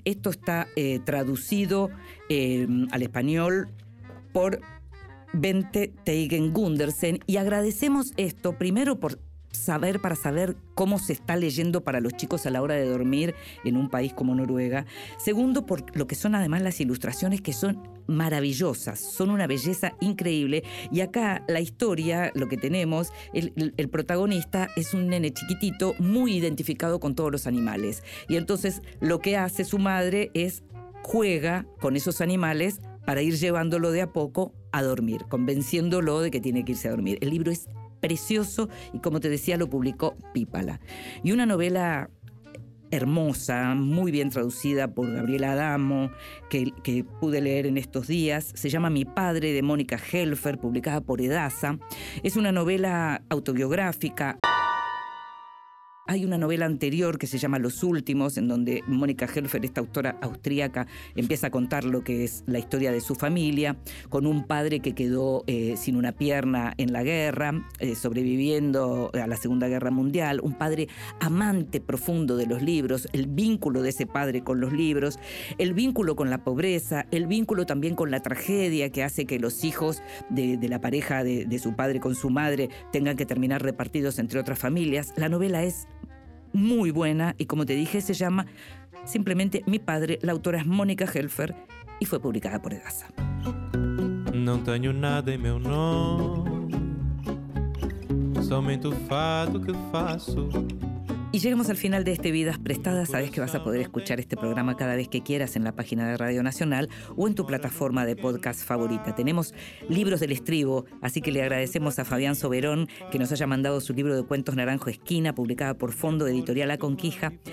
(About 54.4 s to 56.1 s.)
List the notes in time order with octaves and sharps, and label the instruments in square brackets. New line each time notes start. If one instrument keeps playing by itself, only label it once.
[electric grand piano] A#5 B5 D6 F#6 A6 A#6